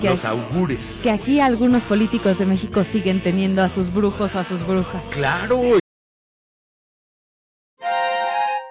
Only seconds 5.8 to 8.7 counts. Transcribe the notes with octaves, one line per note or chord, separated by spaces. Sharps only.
C5 F5 G5 A#5
G#5